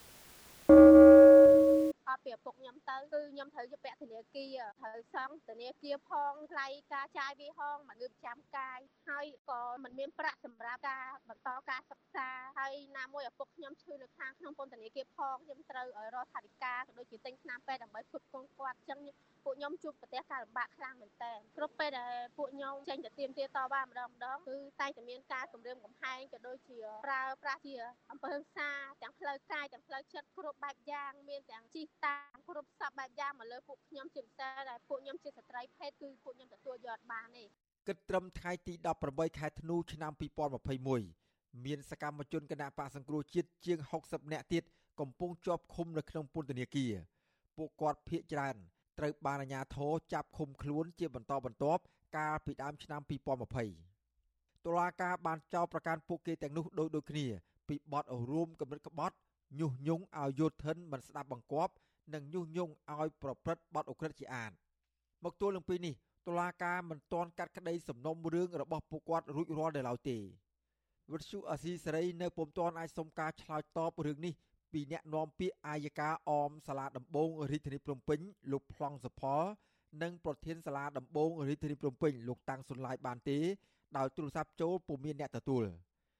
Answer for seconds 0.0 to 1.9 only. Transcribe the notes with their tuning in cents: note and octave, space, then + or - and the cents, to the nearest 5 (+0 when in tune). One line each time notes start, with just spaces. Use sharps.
D#4 +15 C#5 +0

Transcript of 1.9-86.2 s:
អត់ពីឪពុកខ្ញុំទៅគឺខ្ញុំត្រូវជាពាក់ធនាគារត្រូវសងធនាគារផងថ្លៃការចាយវាហងមកលើប្រចាំកាយហើយក៏មិនមានប្រាក់សម្រាប់ការបន្តការសិក្សាហើយណាមួយឪពុកខ្ញុំឈឺនៅខាងក្នុងពន្ធនាគារផងខ្ញុំត្រូវឲ្យរកថវិកាក៏ដូចជាទិញថ្នាំពេទ្យដើម្បីផ្គត់ផ្គង់គាត់ចឹងពួកខ្ញុំជួបប្រទះការលំបាកខ្លាំងមែនតើគ្រប់ពេលដែលពួកខ្ញុំចេញទៅទៀមទាតវ៉ាម្ដងម្ដងគឺតែងតែមានការគម្រាមកំហែងក៏ដូចជាប្រើប្រាស់ជាអំពើហិង្សាទាំងផ្លូវកាយទាំងផ្លូវចិត្តគ្រប់បែបយ៉ាងមានទាំងជីកតាមគ្រប់សពបែបយ៉ាងមកលើពួកខ្ញុំជាពិសេសដែលពួកខ្ញុំជាស្ត្រីភេទគឺពួកខ្ញុំទទួលយកបានទេគិតត្រឹមថ្ងៃទី 18ខែធ្នូឆ្នាំ 2021មានសកម្មជនគណៈបកសង្គ្រោះជាតិជាង60នាក់ទៀត កំពុងជាប់ឃុំនៅក្នុងពន្ធនាគារពួកគាត់ភ័យច្រើនត្រូវបានអាជ្ញាធរចាប់ឃុំខ្លួនជាបន្តបន្ទាប់ កាលពីដើមឆ្នាំ2020តុលាការបានចោទប្រកាន់ពួកគេទាំងនោះដូចដូចគ្នា ពីបទរួមគំនិតក្បត់ញុះញង់ឲ្យយោធិនមិនស្ដាប់បង្គាប់និងញុះញង់ឲ្យប្រព្រឹត្តបទអក្រិតជាអាតមកទល់នឹងពេលនេះតុលាការមិនទាន់កាត់ក្តីសំណុំរឿងរបស់ពួកគាត់រួចរាល់នៅឡើយទេវិទ្យុអាស៊ីសេរីនៅពុំទាន់អាចសុំការឆ្លើយតបរឿងនេះពីអ្នកនាំពាក្យអាយកាអមសាលាដំបងរាជធានីភ្នំពេញលោកប្លង់សុផលនិងប្រធានសាលាដំបងរាជធានីភ្នំពេញលោកតាំងសុនឡាយបានទេដោយទូរស័ព្ទចូលពុំមានអ្នកទទួល